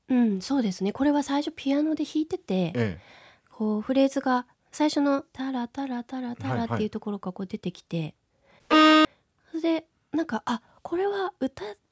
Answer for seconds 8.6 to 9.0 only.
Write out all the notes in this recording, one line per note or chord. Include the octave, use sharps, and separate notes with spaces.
D#4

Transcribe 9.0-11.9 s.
それでなんかあこれは歌